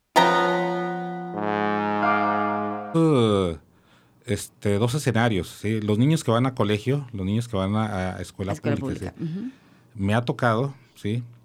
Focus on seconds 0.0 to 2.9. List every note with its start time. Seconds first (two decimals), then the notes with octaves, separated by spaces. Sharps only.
0.16 F3 B3 C#4 F4 G5 A#5
1.35 G#2
2.02 F5 D6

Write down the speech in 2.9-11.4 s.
Uh, este, dos escenarios. ¿sí? Los niños que van a colegio, los niños que van a, escuela, pública. Me ha tocado, ¿sí?